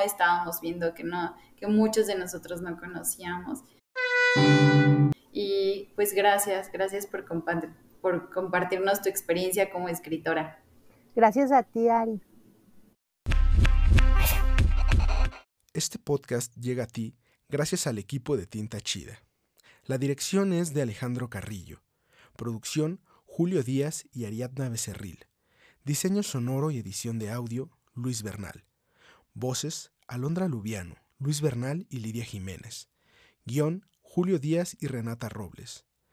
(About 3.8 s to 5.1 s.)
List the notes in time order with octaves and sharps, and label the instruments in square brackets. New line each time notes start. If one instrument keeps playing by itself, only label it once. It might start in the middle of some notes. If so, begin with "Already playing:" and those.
[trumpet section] B4
[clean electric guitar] C#2 D3 G4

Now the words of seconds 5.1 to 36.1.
Y pues gracias, gracias por, compa- por compartirnos tu experiencia como escritora. Gracias a ti, Ari. Este podcast llega a ti gracias al equipo de Tinta Chida. La dirección es de Alejandro Carrillo. Producción Julio Díaz y Ariadna Becerril. Diseño sonoro y edición de audio Luis Bernal. Voces Alondra Lubiano, Luis Bernal y Lidia Jiménez. Guión Julio Díaz y Renata Robles.